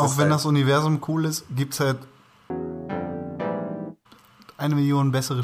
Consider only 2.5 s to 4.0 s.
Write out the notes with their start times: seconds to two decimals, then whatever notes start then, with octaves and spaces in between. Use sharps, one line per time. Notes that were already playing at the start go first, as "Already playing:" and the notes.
Already playing: E2 C#3 F#3
2.89 G1 F2 D3 G3
3.40 A#1 G#2 E3 G3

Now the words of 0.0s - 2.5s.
auch wenn halt das Universum cool ist, gibt es halt